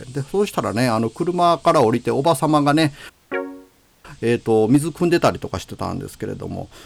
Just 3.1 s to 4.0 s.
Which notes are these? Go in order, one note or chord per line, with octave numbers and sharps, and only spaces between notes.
C#4 F#4 A#4 C#5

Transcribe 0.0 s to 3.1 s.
で、そうしたらね、あの、車から降りておばさまがね、